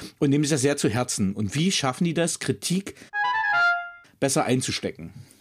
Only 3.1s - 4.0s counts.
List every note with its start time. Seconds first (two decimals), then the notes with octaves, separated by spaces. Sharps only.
3.14 G#5
3.24 B5
3.34 A5
3.44 G#5
3.53 F5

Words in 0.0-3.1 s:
und nehmen sich das sehr zu Herzen. Und wie schaffen die das, Kritik